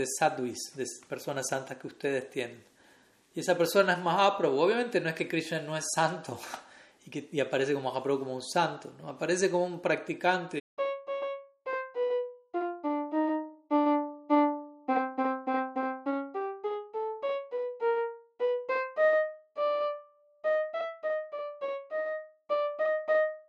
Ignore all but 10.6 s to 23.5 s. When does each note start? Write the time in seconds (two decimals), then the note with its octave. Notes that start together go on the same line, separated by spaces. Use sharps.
10.79 C#5
11.08 C#5
11.66 C5
11.95 B4
12.54 F4
12.84 D4
13.13 D#4
13.71 D4
14.30 D4
14.88 C4
15.18 C4
15.47 C4
15.76 C4
16.06 C#4
16.35 G4
16.64 G#4
16.94 A4
17.23 C#5
17.52 B4
17.81 A#4
18.40 B4
18.69 C5
18.98 D#5
19.57 D5
20.44 D#5
20.74 E5
21.03 D#5
21.32 D5
21.62 C#5
21.91 D#5
22.50 D5
22.79 D#5
23.08 D#5